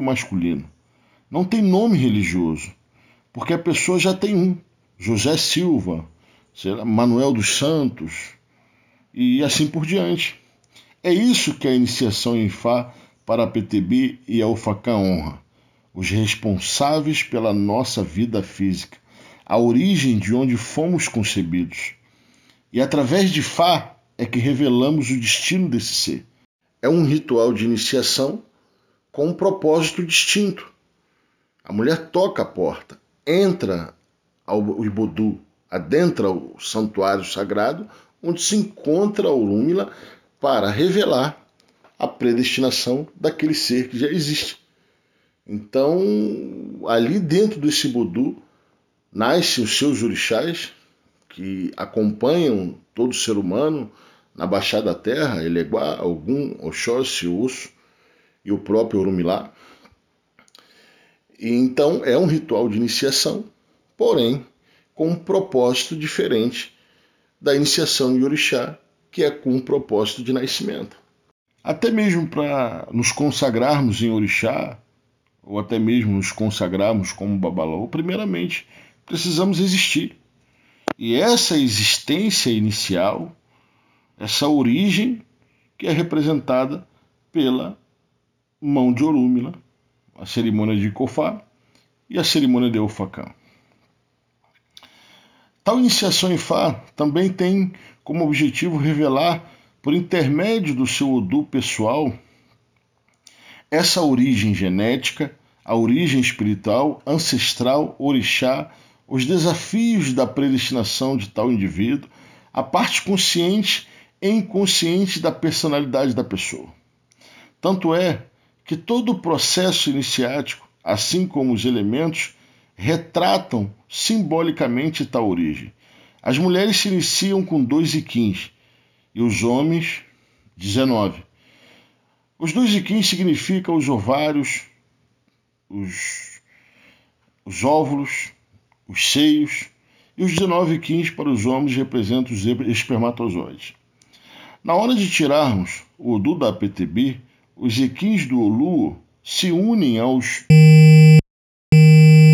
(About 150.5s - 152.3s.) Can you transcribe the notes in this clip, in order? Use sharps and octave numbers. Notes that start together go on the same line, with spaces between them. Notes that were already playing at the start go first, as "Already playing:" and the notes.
Already playing: D#3
D#3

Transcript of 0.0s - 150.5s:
masculino. Não tem nome religioso, porque a pessoa já tem um. José Silva, Manuel dos Santos, e assim por diante. É isso que a iniciação em Fá para a PTB e a UFACA honra, os responsáveis pela nossa vida física, a origem de onde fomos concebidos. E através de Fá é que revelamos o destino desse ser. É um ritual de iniciação com um propósito distinto. A mulher toca a porta, entra ao Ibodu, adentra o santuário sagrado onde se encontra a Orúmila para revelar a predestinação daquele ser que já existe. Então, ali dentro desse Bodu, nascem os seus orixás, que acompanham todo ser humano na Baixada Terra, Eleguá, Ogum, Oxóssi, Urso e o próprio Orumilá. E então é um ritual de iniciação, porém com um propósito diferente da iniciação de orixá, que é com o propósito de nascimento. Até mesmo para nos consagrarmos em orixá, ou até mesmo nos consagrarmos como babalô, primeiramente precisamos existir. E essa existência inicial, essa origem, que é representada pela mão de Orúmila, a cerimônia de Kofá e a cerimônia de Ofacã. Tal iniciação em Fá também tem como objetivo revelar, por intermédio do seu Odu pessoal, essa origem genética, a origem espiritual, ancestral, orixá, os desafios da predestinação de tal indivíduo, a parte consciente e inconsciente da personalidade da pessoa. Tanto é que todo o processo iniciático, assim como os elementos, retratam simbolicamente tal origem. As mulheres se iniciam com dois iquins e os homens, 19. Os dois iquins significam os ovários, os, os óvulos, os seios, e os 19 quins para os homens representam os espermatozoides. Na hora de tirarmos o Odu da PTB, os equins do Olu se unem aos